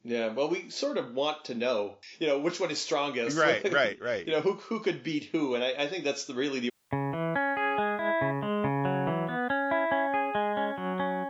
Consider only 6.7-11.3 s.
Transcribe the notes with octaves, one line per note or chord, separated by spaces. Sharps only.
C#3
E3
C#4
G#4
G#3
E4
C#3
G#3
C#3
F#3
E3
B3
C#4
E4
C#4
G#4
G#3
C#4
F#3
C#4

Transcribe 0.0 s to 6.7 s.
Yeah, well, we sort of want to know, you know, which one is strongest. Right, right, right. you know, who who could beat who, and I, I think that's the, really the